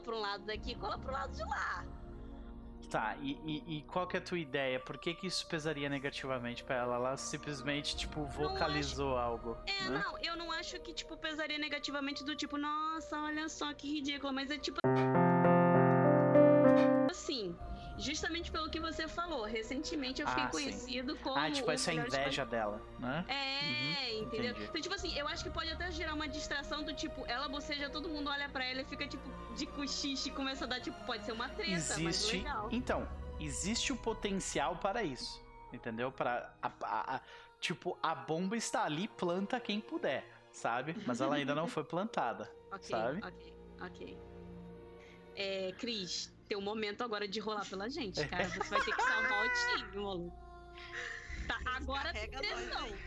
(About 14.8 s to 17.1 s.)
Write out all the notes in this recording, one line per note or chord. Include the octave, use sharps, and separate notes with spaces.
C3
F3
F3
C3
D4
D4
C4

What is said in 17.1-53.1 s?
assim, justamente pelo que você falou, recentemente eu fiquei Ah, sim. conhecido como. Ah, tipo, essa inveja dela, né? É, Uhum, entendeu? entendi. Então, tipo assim, eu acho que pode até gerar uma distração do tipo, ela boceja, todo mundo olha pra ela e fica, tipo, de cochiche e começa a dar, tipo, pode ser uma treta, mas Existe. legal. Então, existe o potencial para isso. Entendeu? Para a, a- a- tipo, a bomba está ali, planta quem puder, sabe? Mas ela ainda não foi plantada. Ok, sabe? ok, ok. É, Cris, tem um momento agora de rolar pela gente, cara. Você vai ter que salvar o time, maluco. Tá, agora tem pressão,